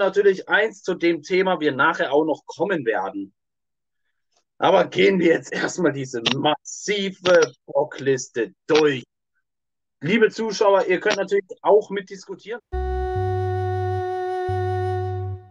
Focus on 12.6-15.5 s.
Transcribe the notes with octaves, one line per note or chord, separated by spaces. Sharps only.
C2 F#4
G2
G2